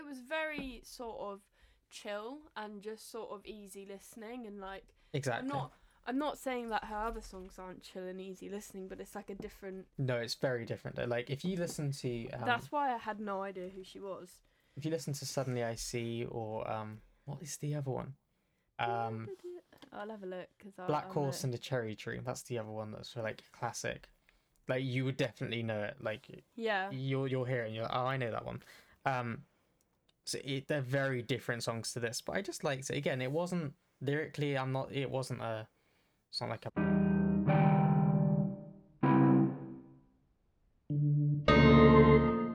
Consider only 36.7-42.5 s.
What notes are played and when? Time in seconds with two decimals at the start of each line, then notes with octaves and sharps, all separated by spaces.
36.76 E2 G3 D#4
37.46 C#2 D#3 G3 D5 G5
39.03 C#3 G3 B3 C4 E4
40.90 D3
41.48 D2 A#2 C#3 F3 D#4 A4 C6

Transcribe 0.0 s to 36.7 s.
was very sort of chill and just sort of easy listening and like Exactly. I'm not I'm not saying that her other songs aren't chill and easy listening, but it's like a different No, it's very different. Like if you listen to um, That's why I had no idea who she was. If you listen to Suddenly I See or um, what is the other one? Um, I'll have a look because Black Horse and the Cherry Tree. That's the other one that's like classic. Like you would definitely know it. Like yeah you'll you'll hear it and you're like, oh I know that one. Um so it, they're very different songs to this, but I just liked it. Again, it wasn't lyrically I'm not it wasn't a it's not like a